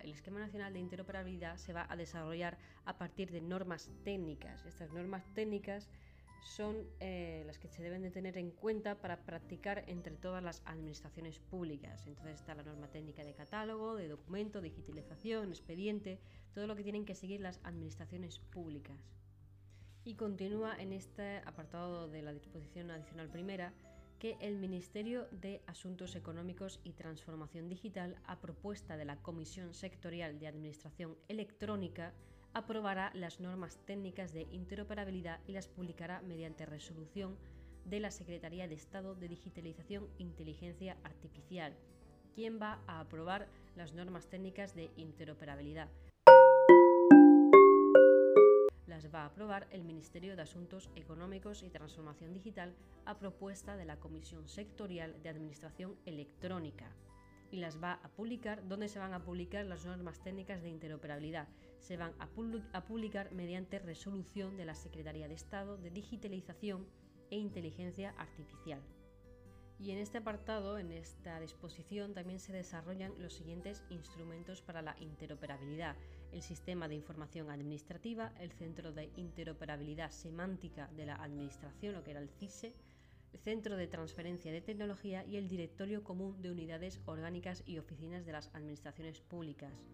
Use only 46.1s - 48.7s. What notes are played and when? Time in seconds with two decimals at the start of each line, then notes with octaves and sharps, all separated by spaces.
46.27 C5 A#5
46.69 F4
47.11 D4
47.53 G4
47.95 C5
48.36 G#4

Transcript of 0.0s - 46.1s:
El Esquema Nacional de Interoperabilidad se va a desarrollar a partir de normas técnicas. Estas normas técnicas son eh, las que se deben de tener en cuenta para practicar entre todas las administraciones públicas. Entonces está la norma técnica de catálogo, de documento, digitalización, expediente, todo lo que tienen que seguir las administraciones públicas. Y continúa en este apartado de la disposición adicional primera que el Ministerio de Asuntos Económicos y Transformación Digital, a propuesta de la Comisión Sectorial de Administración Electrónica, aprobará las normas técnicas de interoperabilidad y las publicará mediante resolución de la Secretaría de Estado de Digitalización e Inteligencia Artificial. ¿Quién va a aprobar las normas técnicas de interoperabilidad?